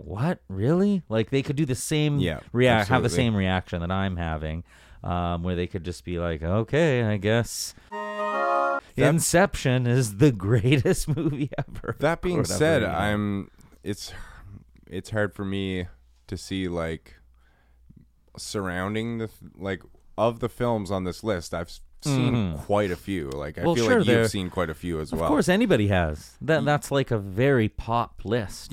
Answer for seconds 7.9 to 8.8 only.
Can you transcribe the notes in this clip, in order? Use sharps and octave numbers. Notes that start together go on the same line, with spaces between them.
G#3 A#5
D#5
C#4 F4
D#5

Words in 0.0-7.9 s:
"What? Really?" Like they could do the same Yeah, react have the same reaction that I'm having um, where they could just be like, "Okay, I guess